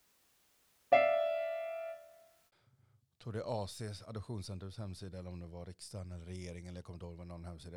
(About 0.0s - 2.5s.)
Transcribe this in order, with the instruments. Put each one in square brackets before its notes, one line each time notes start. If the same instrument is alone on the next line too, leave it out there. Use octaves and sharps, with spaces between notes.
[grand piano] D5 E5 F5 C7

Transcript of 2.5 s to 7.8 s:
tror det är ACs adoptionscentrums hemsida eller om det var riksdagen eller regeringen eller jag kommer inte ihåg vad någon hemsida.